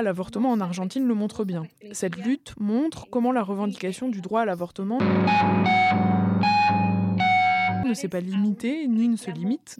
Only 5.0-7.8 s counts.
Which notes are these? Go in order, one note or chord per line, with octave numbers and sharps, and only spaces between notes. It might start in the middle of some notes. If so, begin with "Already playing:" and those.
Already playing: G#2 F#3
G#5
F#5
G#5
F#5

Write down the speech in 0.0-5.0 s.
l'avortement en Argentine le montre bien. Cette lutte montre comment la revendication du droit à l'avortement